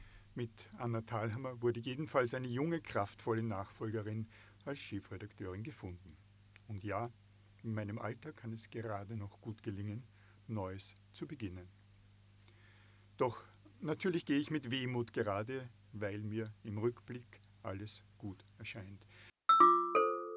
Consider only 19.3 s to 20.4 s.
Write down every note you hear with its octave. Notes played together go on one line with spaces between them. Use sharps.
E6
F4 D6
A4 C5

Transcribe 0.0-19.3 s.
Mit Anna Thalhammer wurde jedenfalls eine junge, kraftvolle Nachfolgerin als Chefredakteurin gefunden. Und ja, in meinem Alter kann es gerade noch gut gelingen, Neues zu beginnen. Doch natürlich gehe ich mit Wehmut gerade, weil mir im Rückblick alles gut erscheint.